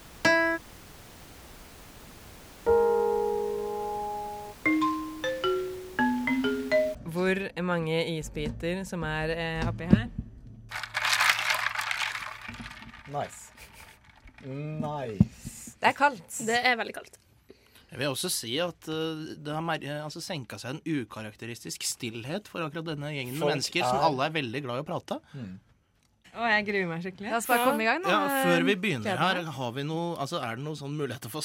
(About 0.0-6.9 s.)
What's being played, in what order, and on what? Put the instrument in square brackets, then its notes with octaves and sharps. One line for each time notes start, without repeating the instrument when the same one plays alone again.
[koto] E4
[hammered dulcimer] G#3 [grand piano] A#4
[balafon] D#4
C6
C5
F#4
B3
C4
G#4
D#5